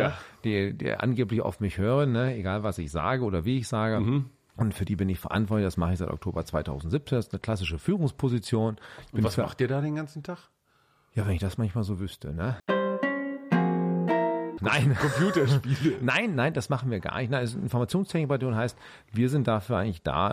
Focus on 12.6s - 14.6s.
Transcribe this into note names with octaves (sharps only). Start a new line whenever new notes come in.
G3 C5
C#4
F3 A#3 C4 F#4 G#4
A#3 E4 A#4